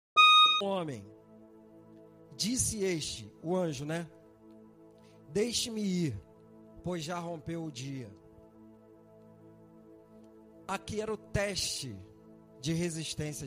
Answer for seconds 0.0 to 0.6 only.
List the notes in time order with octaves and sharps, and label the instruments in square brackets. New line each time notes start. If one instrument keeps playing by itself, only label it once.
[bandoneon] D#6